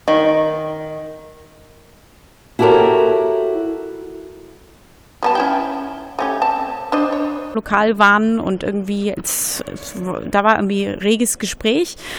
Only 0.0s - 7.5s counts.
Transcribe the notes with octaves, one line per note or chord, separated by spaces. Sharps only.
D#3
E4 F#4 G4 A4 A#4 C#5
G3 B3 A5
C#4 E4 G5
A3 C#4 G4
C4 A5
D4 C5 D#5
C#5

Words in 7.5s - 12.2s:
Lokal waren und irgendwie, da war irgendwie reges Gespräch Gespräch.